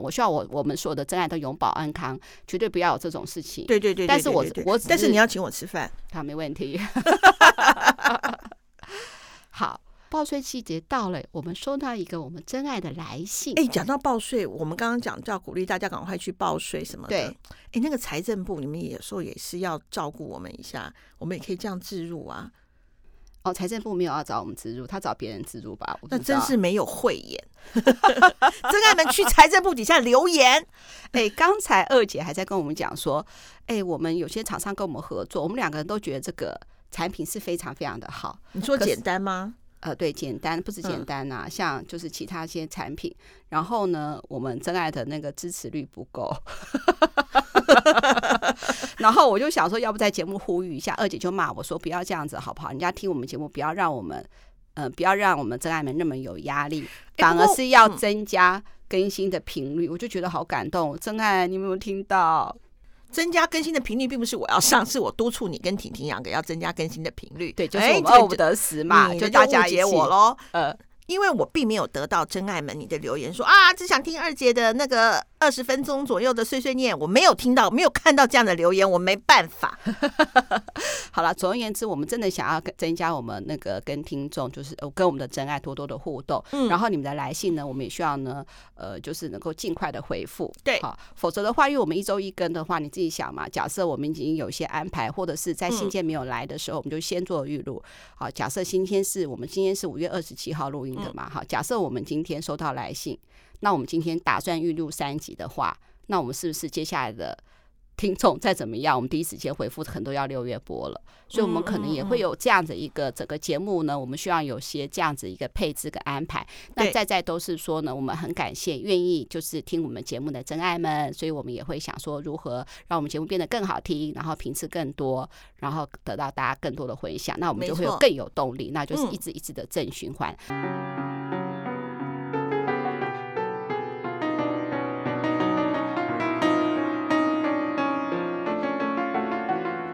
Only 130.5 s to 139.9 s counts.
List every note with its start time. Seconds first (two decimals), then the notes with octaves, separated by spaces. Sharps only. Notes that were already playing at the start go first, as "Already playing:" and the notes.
Already playing: C#3 G4
130.63 F#3
130.97 C#3
131.32 F#3
131.66 B3
131.99 C#3
132.33 C#3 A4
132.51 G#4
132.67 B3 G4
132.85 F#4
133.02 B2 G4
133.36 F#3 A4
133.69 B2 G#4
134.04 B2 F4
134.22 D#4
134.39 B2 D4
134.72 B2 C#4
135.05 B2 D4
135.24 D#4
135.40 F#3 D#4
135.57 D4
135.74 C#4 D#4
135.97 F4
136.08 A#2
136.20 E4
136.42 F3 D#4
136.77 C#4
137.10 C#4 D#4
137.44 C#4 D4
137.78 C#4
138.12 F3
138.46 A3 D4
138.63 C#4
138.80 A3 C#4
138.97 F4
139.14 A3 F#4
139.32 F4
139.49 E3 F#4
139.65 F4